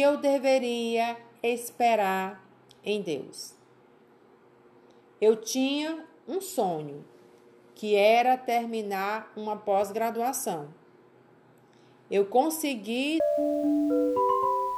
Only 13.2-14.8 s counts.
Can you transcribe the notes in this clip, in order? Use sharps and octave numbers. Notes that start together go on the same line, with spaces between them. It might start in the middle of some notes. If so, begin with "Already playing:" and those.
Already playing: D5 E5
D4
D4
B4
G4 B5
C6
C5 B5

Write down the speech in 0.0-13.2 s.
eu deveria esperar em Deus. Eu tinha um sonho que era terminar uma pós-graduação. Eu consegui